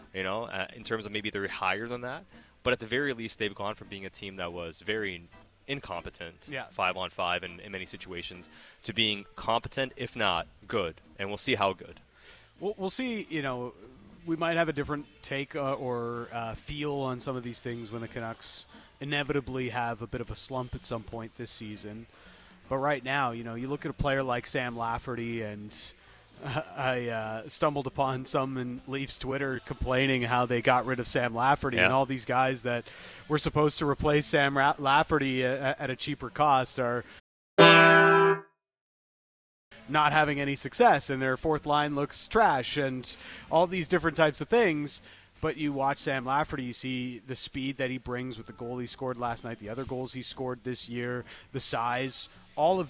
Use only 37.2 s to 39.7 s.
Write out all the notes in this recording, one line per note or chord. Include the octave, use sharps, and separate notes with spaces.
E3 G3